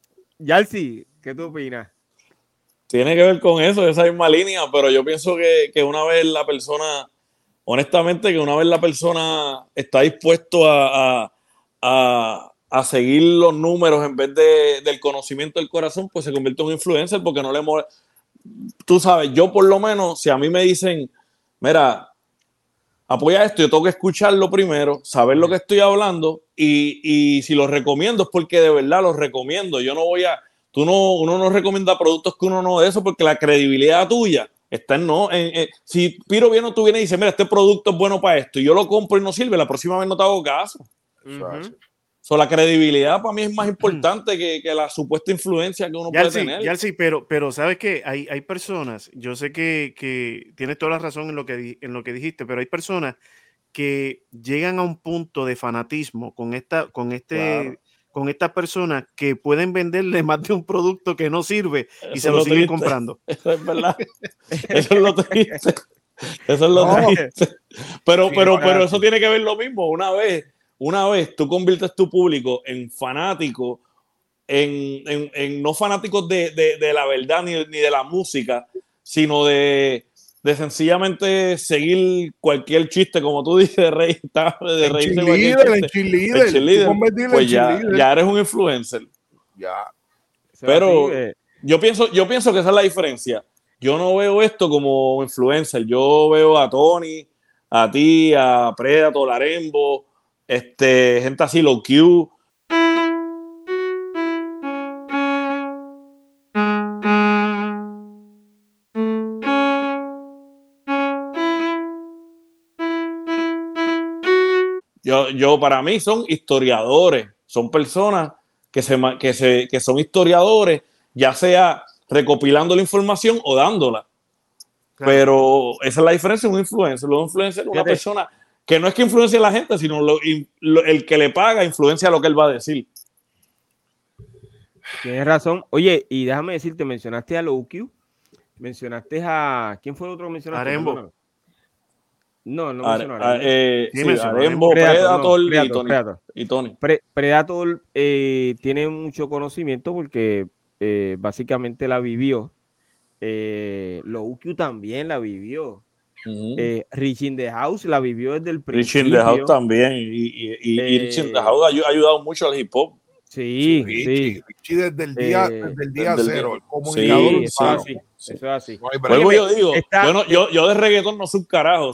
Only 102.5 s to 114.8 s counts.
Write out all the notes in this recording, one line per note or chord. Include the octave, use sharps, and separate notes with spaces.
E4
F#4
E4
C#4
C#4
G#3
G#3
A3
C#4
C#4
E4
E4
E4
E4
F#4